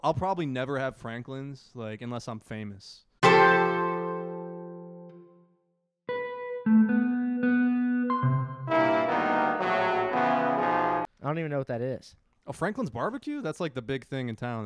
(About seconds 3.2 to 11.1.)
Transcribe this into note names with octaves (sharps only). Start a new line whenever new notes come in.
F3 G4 A4 C5
B4
A3
B3
B3
C6
C3
G2 A#2 A#3 E4
D2 D#3 G3 A#3 B3
A#1 A2 F#3
C#3 E3 F3 B3
B1 F3 D#4 G#4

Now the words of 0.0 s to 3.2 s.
I'll probably never have Franklin's like unless I'm famous.